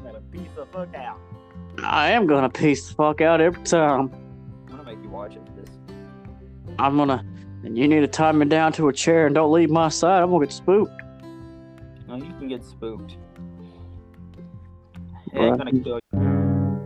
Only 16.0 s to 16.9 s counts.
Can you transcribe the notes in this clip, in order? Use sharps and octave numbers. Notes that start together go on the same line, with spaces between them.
G2 C#3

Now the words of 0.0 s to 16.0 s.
gonna peace the fuck out. I am gonna peace the fuck out every time watch it this. I'm gonna, and you need to tie me down to a chair and don't leave my side. I'm gonna get spooked. No, you can get spooked. It ain't gonna kill